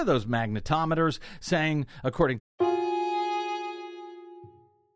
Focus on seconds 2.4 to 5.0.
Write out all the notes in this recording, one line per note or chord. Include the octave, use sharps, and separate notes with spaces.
F4 F#4 G#4